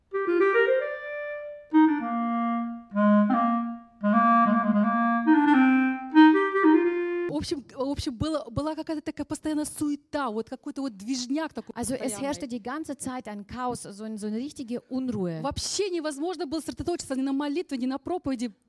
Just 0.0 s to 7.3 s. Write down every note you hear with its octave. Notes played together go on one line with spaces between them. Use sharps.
G4
F4
G4
A#4
C5
D5
D#4
D4
A#3
G#3
C4
A#3
G#3
A#3
G#3
A#3
G#3
G#3
A#3
D#4
D4
D4
C4
D#4
G4
G4
D#4
F4
F4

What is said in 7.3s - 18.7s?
В общем, в общем было, была какая-то такая постоянная суета, вот какой-то вот движняк такой. Also es постоянный. herrschte die ganze Zeit ein Chaos, so, ein, so eine richtige Unruhe. Вообще невозможно было сосредоточиться ни на молитве, ни на проповеди.